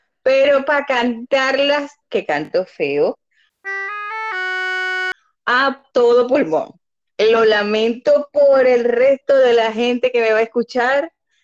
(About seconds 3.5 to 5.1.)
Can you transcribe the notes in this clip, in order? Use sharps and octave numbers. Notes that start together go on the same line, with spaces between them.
G4
G#4
A4
F#4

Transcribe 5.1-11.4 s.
a todo pulmón. Lo lamento por el resto de la gente que me va a escuchar,